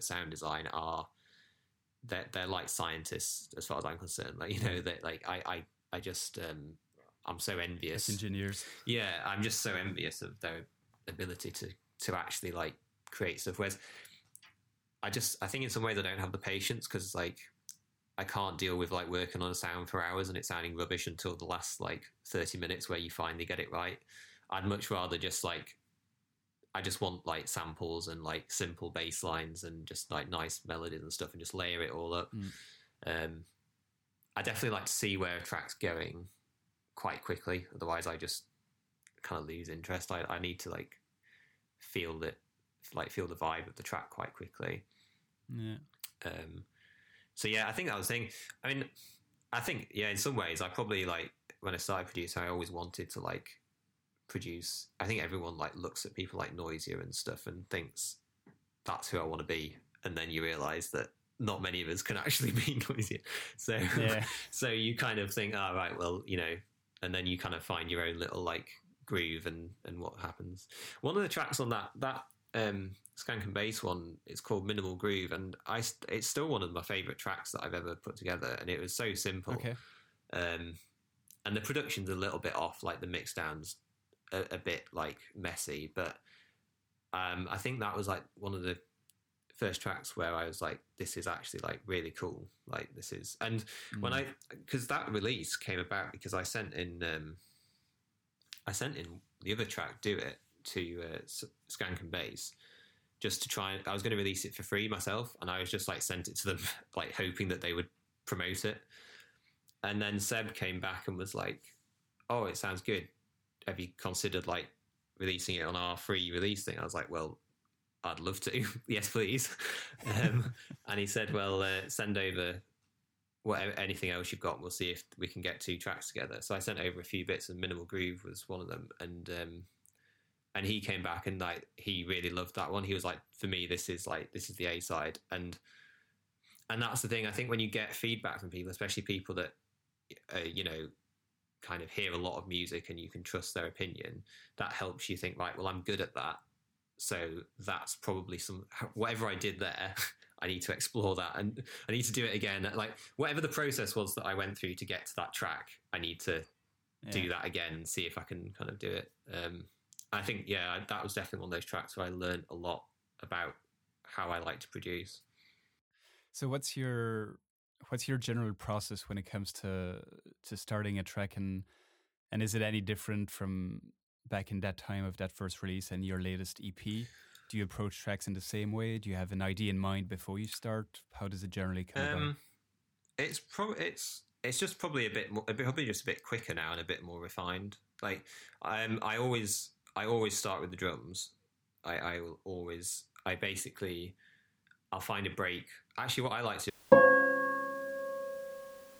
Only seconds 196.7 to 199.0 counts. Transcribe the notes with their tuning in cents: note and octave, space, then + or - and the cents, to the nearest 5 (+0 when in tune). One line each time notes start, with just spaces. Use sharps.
C#5 -25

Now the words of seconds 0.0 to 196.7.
sound design are they're they're like scientists as far as I'm concerned. Like you know that like I I I just um I'm so envious. engineers. Yeah, I'm just so envious of their ability to to actually like create stuff. Whereas I just I think in some ways I don't have the patience because like I can't deal with like working on a sound for hours and it sounding rubbish until the last like 30 minutes where you finally get it right. I'd much rather just like I just want like samples and like simple bass lines and just like nice melodies and stuff and just layer it all up. Mm. Um, I definitely like to see where a track's going quite quickly. Otherwise, I just kind of lose interest. I, I need to like feel it, like feel the vibe of the track quite quickly. Yeah. Um, so yeah, I think that was the thing. I mean, I think yeah, in some ways, I probably like when I started producing, I always wanted to like produce. I think everyone like looks at people like Noisia and stuff and thinks that's who I want to be, and then you realise that not many of us can actually be Noisia. So yeah. so you kind of think, oh right, well you know, and then you kind of find your own little like groove and and what happens. One of the tracks on that that um, Skank and Bass one, it's called Minimal Groove, and I it's still one of my favourite tracks that I've ever put together, and it was so simple. Okay. Um, and the production's a little bit off, like the mix downs a, a bit like messy, but um, I think that was like one of the first tracks where I was like, this is actually like really cool. Like this is, and mm. when I, because that release came about because I sent in, um, I sent in the other track, Do It, to uh, Skank and Bass just to try. I was going to release it for free myself, and I was just like sent it to them, like hoping that they would promote it. And then Seb came back and was like, "Oh, it sounds good have you considered like releasing it on our free release thing? I was like, well, I'd love to. yes, please. Um, and he said, well, uh, send over whatever anything else you've got. We'll see if we can get two tracks together. So I sent over a few bits, and Minimal Groove was one of them. And um, and he came back and like he really loved that one. He was like, for me, this is like this is the A side, and and that's the thing. I think when you get feedback from people, especially people that uh, you know kind of hear a lot of music and you can trust their opinion, that helps you think, right, well, I'm good at that. So that's probably some, whatever I did there, I need to explore that and I need to do it again. Like, whatever the process was that I went through to get to that track, I need to yeah. do that again and see if I can kind of do it. Um, I think, yeah, that was definitely one of those tracks where I learned a lot about how I like to produce. So, what's your what's your general process when it comes to to starting a track and and is it any different from back in that time of that first release and your latest EP? Do you approach tracks in the same way? Do you have an idea in mind before you start? How does it generally come um, about? It's probably it's it's just probably a bit more, probably just a bit quicker now and a bit more refined. Like um, I always I always start with the drums. I, I will always I basically I'll find a break. Actually, what I like to